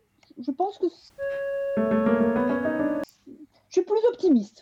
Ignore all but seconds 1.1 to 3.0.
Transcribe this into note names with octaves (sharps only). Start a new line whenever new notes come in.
C#5
A3
A3
A#3
A#3
B3
C#4
D#4
D4